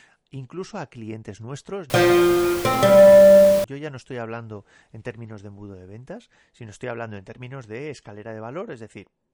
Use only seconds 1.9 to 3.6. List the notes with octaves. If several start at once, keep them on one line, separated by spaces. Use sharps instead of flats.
F3
C4
G3